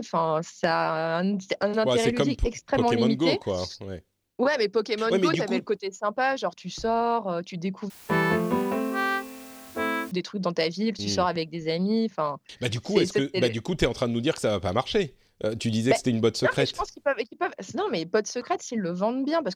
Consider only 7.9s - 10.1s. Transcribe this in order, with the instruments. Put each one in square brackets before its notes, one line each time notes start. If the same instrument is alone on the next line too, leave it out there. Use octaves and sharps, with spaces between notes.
[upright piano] E3 G3 [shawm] A4
[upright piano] F3 A3
G3 B3
A3 C4
[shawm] G4
[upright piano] A3 C4 [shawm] E4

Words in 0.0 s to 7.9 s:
Enfin, ça a un, un intérêt ludique extrêmement Pokémon limité. Go, quoi. Ouais. Ouais, mais Pokémon Go, ça avait le côté sympa, genre tu sors, euh, tu découvres